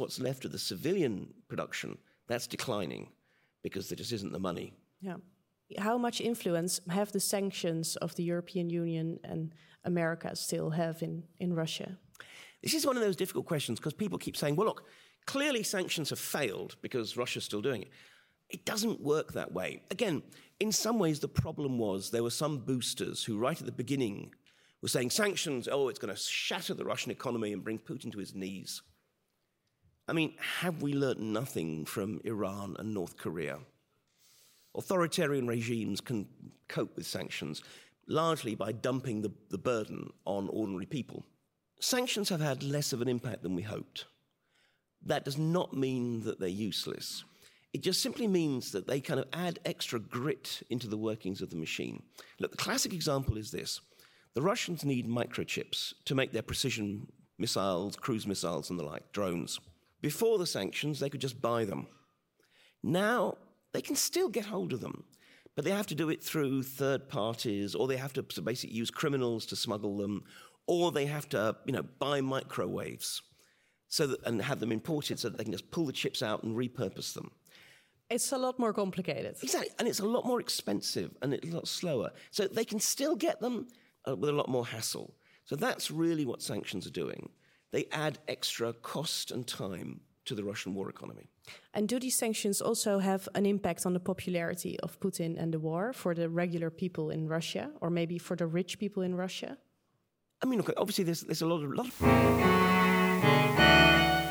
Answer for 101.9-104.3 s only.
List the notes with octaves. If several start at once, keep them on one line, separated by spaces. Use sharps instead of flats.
E2 A2 C#3 A#3 C4
F#3 A3 F#4
B2 D3 G#3
D2 E3 D4 F#4 D#5 F#6
F#5